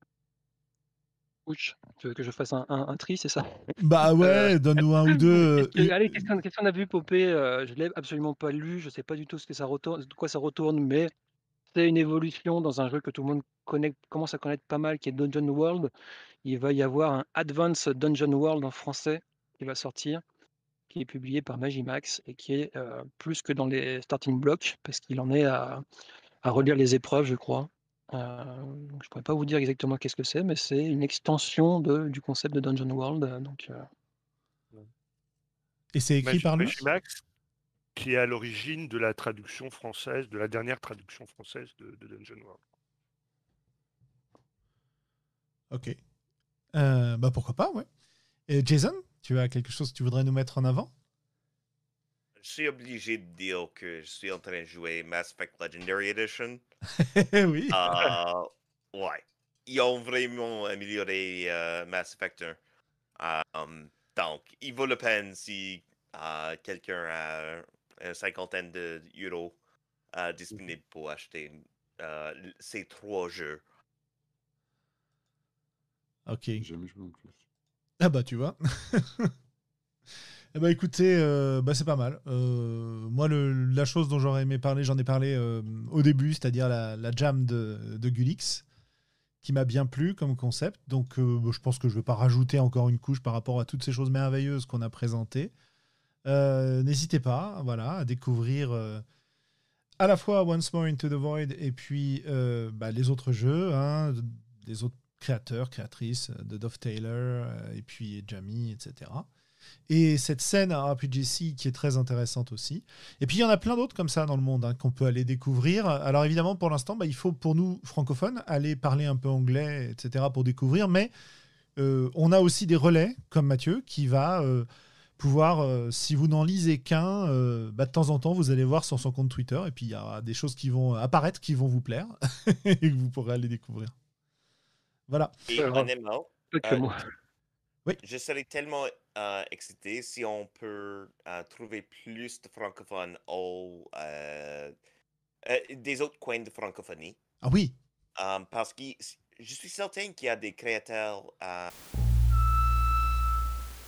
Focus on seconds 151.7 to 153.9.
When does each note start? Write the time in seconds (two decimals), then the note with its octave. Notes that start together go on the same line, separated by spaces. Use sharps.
151.94 A#1
152.32 E6